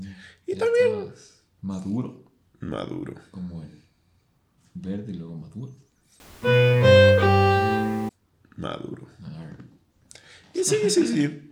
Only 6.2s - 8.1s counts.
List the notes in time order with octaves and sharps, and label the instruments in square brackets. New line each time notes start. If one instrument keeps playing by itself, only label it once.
[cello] B2 [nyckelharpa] B4
[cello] G2 [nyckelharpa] C5
[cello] G2 [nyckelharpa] G4
[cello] A2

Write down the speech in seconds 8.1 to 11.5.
maduro. Y sí, sí, sí.